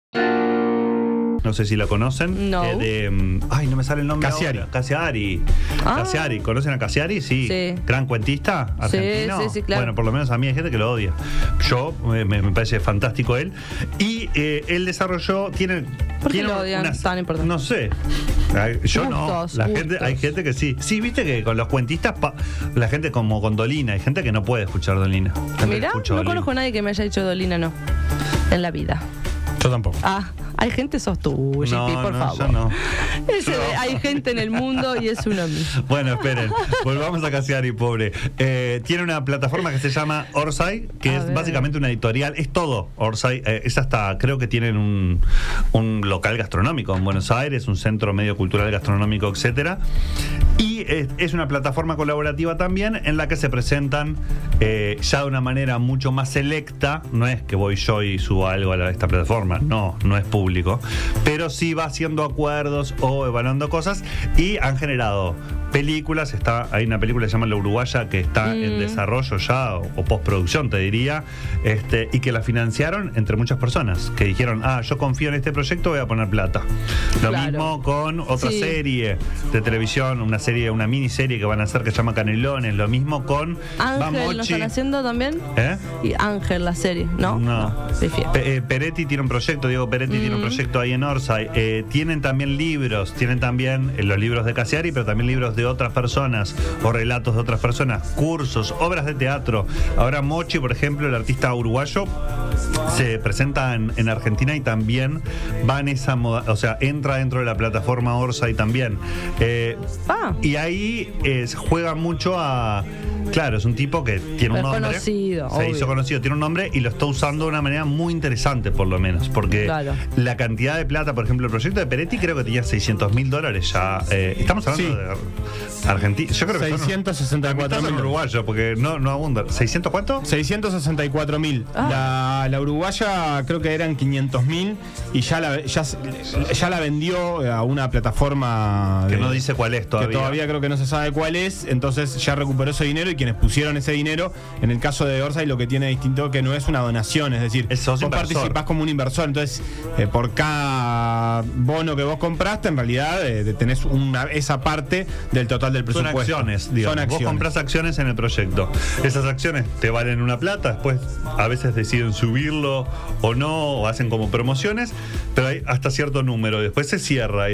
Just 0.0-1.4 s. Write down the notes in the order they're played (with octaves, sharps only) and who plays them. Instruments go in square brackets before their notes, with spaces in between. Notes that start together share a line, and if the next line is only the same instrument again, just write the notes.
[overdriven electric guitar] A#3 D4 [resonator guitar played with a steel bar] F4 F#4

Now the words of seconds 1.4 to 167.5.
no sé si la conocen. No. eh, de, mm, ay, no me sale el nombre. Casiari. ahora. Casiari. Ah. Casiari. ¿Conocen a Casiari? Sí. Sí. Gran cuentista Sí, argentino. sí, sí, claro. Bueno, por lo menos a mí hay gente que lo odia. Yo, eh, me, me parece fantástico él. Y eh, él desarrolló, tiene... ¿Por qué tiene lo odian tan importante? No sé. Yo Gustos, no. La gente, hay gente que sí. Sí, viste que con los cuentistas, pa- la gente como con Dolina, hay gente que no puede escuchar Dolina. Mirá, no Dolina. conozco a nadie que me haya dicho Dolina, no. En la vida. Yo tampoco. Ah, hay gente sos tú, No, por no, favor. yo no. Ese Yo hay gente en el mundo y es uno mismo. Bueno, esperen, volvamos a Casiari, pobre. Eh, tiene una plataforma que se llama Orsay, que A es ver. básicamente una editorial, es todo Orsay. eh, es hasta, creo que tienen un, un local gastronómico en Buenos Aires, un centro medio cultural gastronómico, etcétera. Y es, es una plataforma colaborativa también en la que se presentan eh, ya de una manera mucho más selecta. No es que voy yo y subo algo a la- esta plataforma, no, no es público. Pero sí va haciendo acuerdos o evaluando cosas y han generado películas. Está, hay una película que se llama La Uruguaya que está en Mm. desarrollo ya o, o postproducción, te diría, este, y que la financiaron entre muchas personas que dijeron, ah, yo confío en este proyecto, voy a poner plata. Lo Claro. mismo con otra Sí. serie de televisión, una serie, una miniserie que van a hacer que se llama Canelones, lo mismo con Ángel, ¿lo están haciendo también? ¿Eh? Y Ángel, la serie, ¿no? No. Fiel. Pe- eh, Peretti tiene un proyecto, Diego Peretti tiene un Mm. proyecto ahí en Orsay. Eh, tienen también libros, tienen también eh, los libros de Casiari, pero también libros de otras personas o relatos de otras personas, cursos, obras de teatro. Ahora Mochi, por ejemplo, el artista uruguayo, se presenta en, en Argentina y también va en esa moda, o sea, entra dentro de la plataforma Orsay también. Eh, Ah. y ahí juega mucho a. Claro, es un tipo que tiene un nombre. conocido, Se obvio. hizo conocido, tiene un nombre y lo está usando de una manera muy interesante, por lo menos. Porque Claro. la cantidad de plata, por ejemplo, el proyecto de Peretti creo que tenía 600 mil dólares ya. Eh, estamos hablando Sí. de Argentina. Yo creo que son- 664 son mil. uruguayos, porque no, no abunda. ¿600 cuánto? 664 mil. Ah. La, la uruguaya creo que eran 500 mil y ya la, ya, ya la vendió a una plataforma Que de- no dice cuál es todavía. Que todavía creo que no se sabe cuál es, entonces ya recuperó ese dinero y quienes pusieron ese dinero, en el caso de Orsay lo que tiene distinto que no es una donación, es decir, Es vos inversor. participás como un inversor, entonces eh, por cada bono que vos compraste, en realidad eh, tenés una, esa parte del total del Son presupuesto. acciones, digamos. Son acciones. Vos compras acciones en el proyecto. Esas acciones te valen una plata, después a veces deciden subirlo o no, o hacen como promociones, pero hay hasta cierto número. Después se cierra y